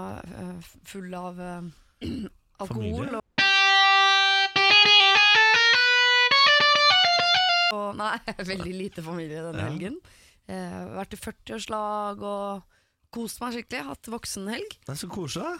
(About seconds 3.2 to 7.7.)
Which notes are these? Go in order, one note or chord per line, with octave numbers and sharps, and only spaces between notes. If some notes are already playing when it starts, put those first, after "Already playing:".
G4
G4
G#4
G#4
G4
G#4
A4
A#4
B4
C#5
D5
D5
D5
F#5
F5
F5
F#5
F5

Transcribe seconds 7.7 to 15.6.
og Nei, veldig lite familie denne Ja. helgen. Vært i 40-årslag og kost meg skikkelig. Hatt voksenhelg. Det er så koselig.